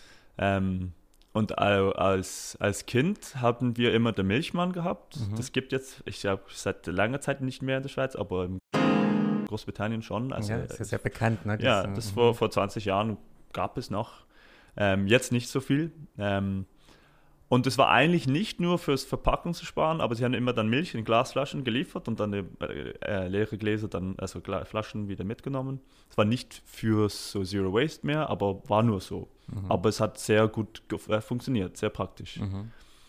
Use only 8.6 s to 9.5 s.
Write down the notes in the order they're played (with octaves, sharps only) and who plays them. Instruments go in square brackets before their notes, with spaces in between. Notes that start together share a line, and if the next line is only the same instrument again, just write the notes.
[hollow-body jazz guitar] D3 E3 G#3 A#3 C4